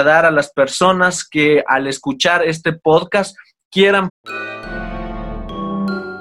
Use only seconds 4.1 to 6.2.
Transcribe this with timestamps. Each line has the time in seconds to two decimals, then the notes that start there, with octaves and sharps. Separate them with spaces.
4.26 A2 C4 G4 D#5 E6 F#6 D#7
4.63 D#1 F3 A3 F#4 F#6
5.10 D#1
5.49 G1 E3 G3 C#6
5.88 F#4 F6